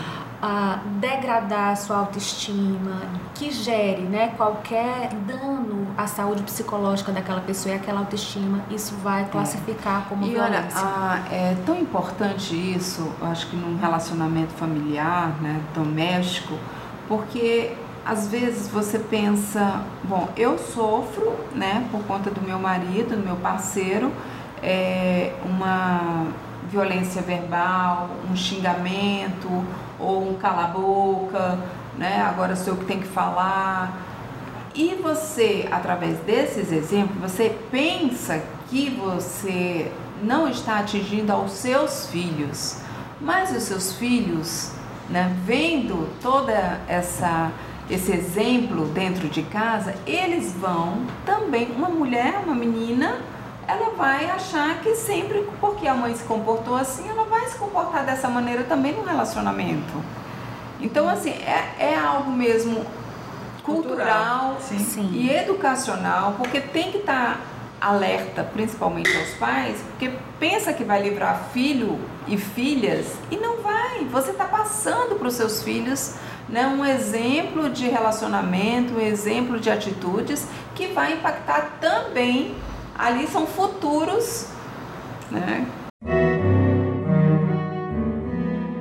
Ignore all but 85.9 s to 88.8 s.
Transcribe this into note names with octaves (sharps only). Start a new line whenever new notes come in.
D#2 E3 B3 F#4 E5
G2 C3 E3 A#3 D4 F#4
D#3 F#3 G3
F#4
D#2 G#2 D3 A3
F3 G#3 A#3 B3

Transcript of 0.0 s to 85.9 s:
é. degradar a sua autoestima, que gere né, qualquer dano à saúde psicológica daquela pessoa e aquela autoestima, isso vai classificar como e violência. Olha, é tão importante isso, acho que num relacionamento familiar, né, doméstico, porque às vezes você pensa, bom, eu sofro, né, por conta do meu marido, do meu parceiro, é, uma violência verbal, um xingamento ou um cala-boca, né? Agora sou eu que tenho que falar. E você, através desses exemplos, você pensa que você não está atingindo aos seus filhos, mas os seus filhos, né, vendo toda essa esse exemplo dentro de casa, eles vão também, uma mulher, uma menina, ela vai achar que sempre, porque a mãe se comportou assim, ela vai se comportar dessa maneira também no relacionamento. Então, assim, é, é algo mesmo cultural, cultural sim. e educacional, porque tem que estar tá alerta, principalmente aos pais, porque pensa que vai livrar filho e filhas e não vai. Você está passando para os seus filhos né, um exemplo de relacionamento, um exemplo de atitudes que vai impactar também ali são futuros, né?